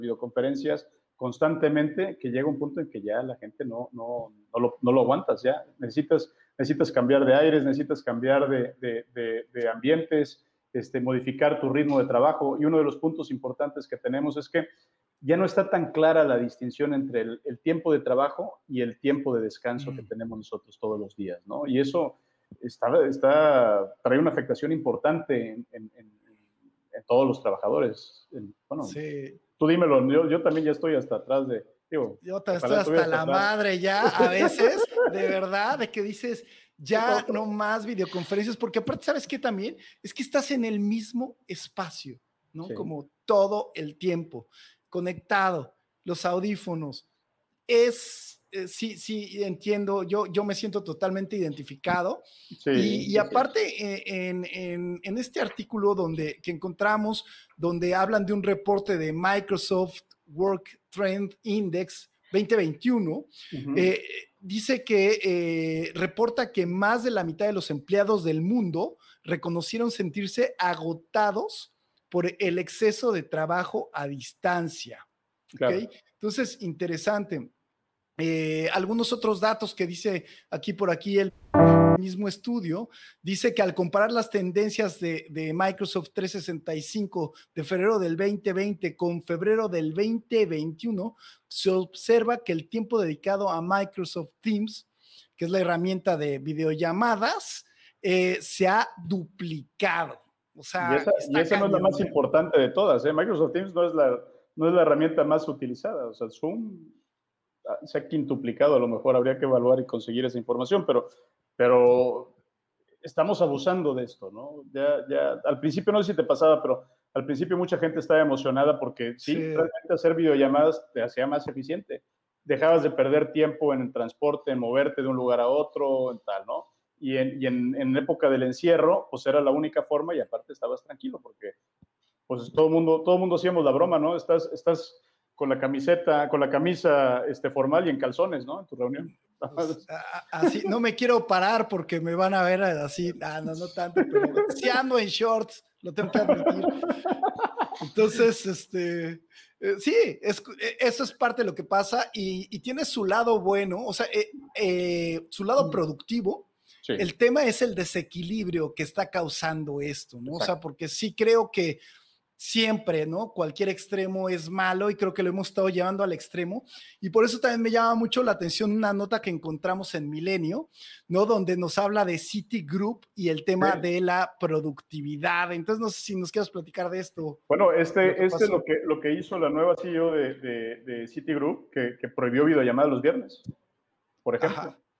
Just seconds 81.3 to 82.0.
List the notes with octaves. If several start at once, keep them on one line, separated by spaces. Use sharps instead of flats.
G2 E3 D4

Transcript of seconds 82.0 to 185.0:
mismo estudio, dice que al comparar las tendencias de, Microsoft 365 de febrero del 2020 con febrero del 2021, se observa que el tiempo dedicado a Microsoft Teams, que es la herramienta de videollamadas, eh, se ha duplicado y esa, no es la más importante de todas. ¿eh? Microsoft Teams no es, la, no es la herramienta más utilizada. O sea, Zoom ah, se ha quintuplicado, a lo mejor habría que evaluar y conseguir esa información, pero, pero estamos abusando de esto, ¿no? Ya, ya, al principio no sé si te pasaba, pero al principio mucha gente estaba emocionada porque sí, realmente hacer videollamadas te hacía más eficiente. Dejabas de perder tiempo en el transporte, en moverte de un lugar a otro, en tal, ¿no? Y, en, en, época del encierro, pues era la única forma y aparte estabas tranquilo porque pues todo mundo, todo mundo hacíamos la broma, ¿no? Estás, estás con la camiseta, con la camisa este, formal y en calzones, ¿no? En tu reunión. Pues, así, no me quiero parar porque me van a ver así, ah, no, no tanto, pero si ando en shorts, lo tengo que admitir. Entonces, este, eh, sí, eh, eso es parte de lo que pasa y, y tiene su lado bueno, o sea, eh, su lado productivo, El tema es el desequilibrio que está causando esto, ¿no? O sea, porque sí creo que siempre, ¿no? Cualquier extremo es malo y creo que lo hemos estado llevando al extremo. Y por eso también me llama mucho la atención una nota que encontramos en Milenio, ¿no? Donde nos habla de Citigroup y el tema de la productividad. Entonces, no sé si nos quieres platicar de esto. Bueno, este, este es lo que, lo que hizo la nueva CEO de, de, de Citigroup, que, que, prohibió videollamadas los viernes, por ejemplo.